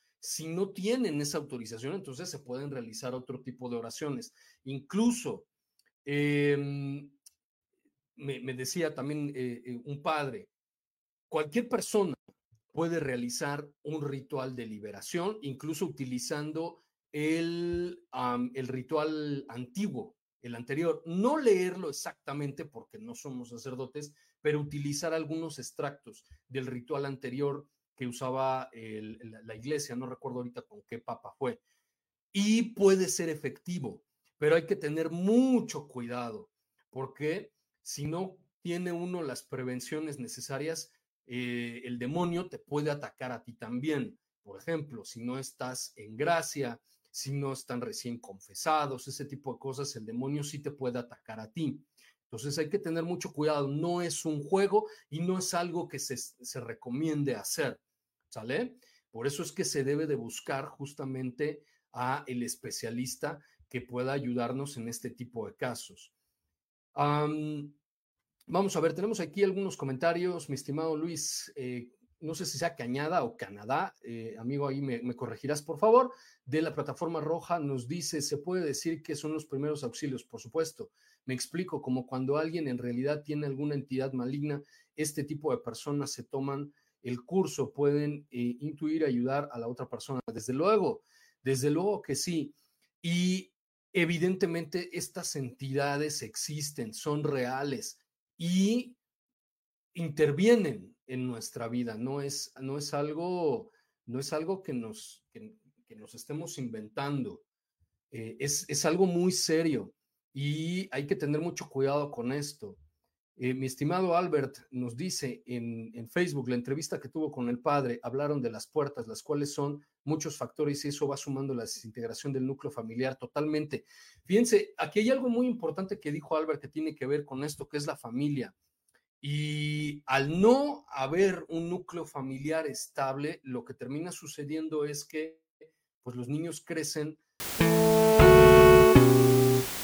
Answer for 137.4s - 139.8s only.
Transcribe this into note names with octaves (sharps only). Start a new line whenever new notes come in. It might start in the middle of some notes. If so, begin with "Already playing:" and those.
E3 A3
F#1 D#2 F#4
B2 C#4 G4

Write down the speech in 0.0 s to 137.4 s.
Si no tienen esa autorización, entonces se pueden realizar otro tipo de oraciones. Incluso, eh, me, decía también eh, un padre, cualquier persona puede realizar un ritual de liberación, incluso utilizando el, el ritual antiguo, el anterior. No leerlo exactamente porque no somos sacerdotes, pero utilizar algunos extractos del ritual anterior que usaba la iglesia, no recuerdo ahorita con qué papa fue. Y puede ser efectivo, pero hay que tener mucho cuidado, porque si no tiene uno las prevenciones necesarias, eh, el demonio te puede atacar a ti también. Por ejemplo, si no estás en gracia, si no están recién confesados, ese tipo de cosas, el demonio sí te puede atacar a ti. Entonces hay que tener mucho cuidado, no es un juego y no es algo que se, se recomiende hacer, ¿sale? Por eso es que se debe de buscar justamente a el especialista que pueda ayudarnos en este tipo de casos. Vamos a ver, tenemos aquí algunos comentarios, mi estimado Luis. Eh, no sé si sea Cañada o Canadá, eh, amigo, ahí me, me, corregirás, por favor, de la plataforma roja nos dice, se puede decir que son los primeros auxilios, por supuesto. Me explico, como cuando alguien en realidad tiene alguna entidad maligna, este tipo de personas se toman el curso pueden eh, intuir, ayudar a la otra persona. Desde luego, desde luego que sí. Y evidentemente estas entidades existen, son reales y intervienen en nuestra vida. No es, no es algo, no es algo que nos, que, nos estemos inventando. Eh, es, es algo muy serio y hay que tener mucho cuidado con esto. Eh, mi estimado Albert nos dice en, en, Facebook, la entrevista que tuvo con el padre, hablaron de las puertas, las cuales son muchos factores y eso va sumando la desintegración del núcleo familiar totalmente. Fíjense, aquí hay algo muy importante que dijo Albert que tiene que ver con esto, que es la familia. Y al no haber un núcleo familiar estable, lo que termina sucediendo es que pues los niños crecen